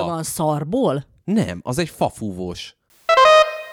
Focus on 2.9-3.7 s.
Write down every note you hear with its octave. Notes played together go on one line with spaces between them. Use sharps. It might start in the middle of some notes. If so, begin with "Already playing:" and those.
E5
C5
D#5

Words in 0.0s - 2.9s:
van szarból? Nem, az egy fafúvós.